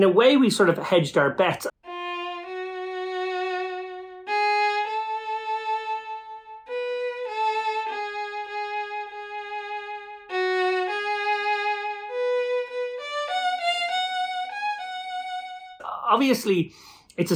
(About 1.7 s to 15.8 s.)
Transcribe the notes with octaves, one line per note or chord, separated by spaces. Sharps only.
F4
F#4
G#4
A4
B4
A4
G#4
G#4
G#4
F#4
G#4
B4
B4
D5
F#5
F5
F#5
G#5
F#5